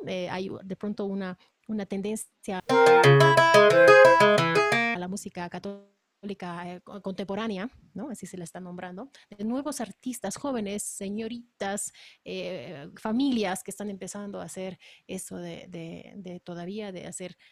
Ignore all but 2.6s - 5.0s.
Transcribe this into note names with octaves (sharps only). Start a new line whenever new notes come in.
C4 A#4
F3
C#3
E4
E4
G#3
E3 C5
G#4
E4
G#3
E3
G#4
A#3